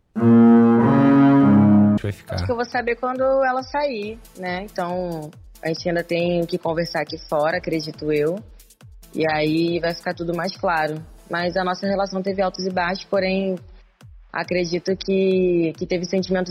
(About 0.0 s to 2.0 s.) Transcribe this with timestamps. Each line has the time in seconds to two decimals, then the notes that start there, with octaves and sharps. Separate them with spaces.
0.18 A#2
0.82 C#3
1.45 G#2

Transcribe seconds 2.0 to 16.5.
que vai ficar? Acho que eu vou saber quando ela sair, né? Então, a gente ainda tem que conversar aqui fora, acredito eu. E aí vai ficar tudo mais claro. Mas a nossa relação teve altos e baixos, porém, acredito que, que teve sentimento